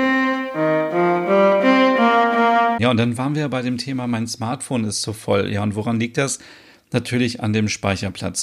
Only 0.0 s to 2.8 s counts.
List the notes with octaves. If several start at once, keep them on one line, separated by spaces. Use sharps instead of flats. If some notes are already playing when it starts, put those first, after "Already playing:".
Already playing: C4
D#3
F3
G3
C4
A#3
A#3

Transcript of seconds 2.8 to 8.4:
Ja, und dann waren wir bei dem Thema, mein Smartphone ist zu voll. Ja, und woran liegt das? Natürlich an dem Speicherplatz.